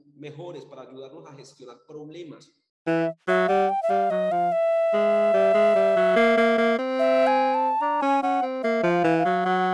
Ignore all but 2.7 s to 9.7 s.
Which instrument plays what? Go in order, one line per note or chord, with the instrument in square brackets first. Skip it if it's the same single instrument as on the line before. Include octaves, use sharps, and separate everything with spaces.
[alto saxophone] E3 [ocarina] E5
[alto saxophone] F#3 [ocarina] E5
[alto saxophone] G3 [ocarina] F#5
[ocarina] G5
E5
[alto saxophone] G3 [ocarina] F5
[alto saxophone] F#3 [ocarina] D#5
[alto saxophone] F3 [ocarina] F5
[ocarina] E5
[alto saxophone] G#3
G3
G#3
G3
F#3
A#3
A#3
A#3
C4
[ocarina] E5
G#5
A5
[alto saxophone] D4 [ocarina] A#5
[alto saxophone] C#4 [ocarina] G#5
[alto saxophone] C#4 [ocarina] F#5
[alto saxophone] C4
[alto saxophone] A#3 [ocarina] E5
[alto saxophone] F3
[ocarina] F5
[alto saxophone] E3
[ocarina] F5
[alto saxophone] F#3
[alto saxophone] F#3 [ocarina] F#5